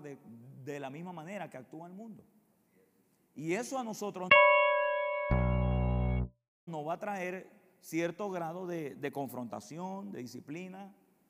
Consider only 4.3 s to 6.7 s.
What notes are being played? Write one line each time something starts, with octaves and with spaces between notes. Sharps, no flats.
C#5 D5 B5
B1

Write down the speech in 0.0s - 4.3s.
de, de la misma manera que actúa el mundo. Y eso a nosotros